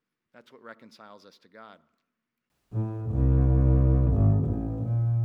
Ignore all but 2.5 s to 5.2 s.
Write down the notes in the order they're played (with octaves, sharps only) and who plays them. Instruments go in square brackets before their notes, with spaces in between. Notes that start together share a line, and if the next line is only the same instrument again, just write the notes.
[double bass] A2
C2
G#1
A1
A#2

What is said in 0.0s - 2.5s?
That's what reconciles us to God.